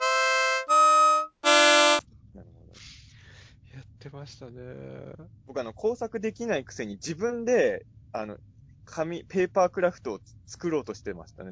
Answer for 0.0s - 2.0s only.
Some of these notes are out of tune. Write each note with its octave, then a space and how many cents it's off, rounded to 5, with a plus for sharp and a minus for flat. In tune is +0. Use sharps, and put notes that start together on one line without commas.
C5 +0 E5 +0
D#4 -40 D#6 +30
D4 +10 F4 -40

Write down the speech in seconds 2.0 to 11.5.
なるほど。やってましたね。僕あの、工作できないくせに自分で、あの、紙、ペーパークラフトを作ろうとしてましたね。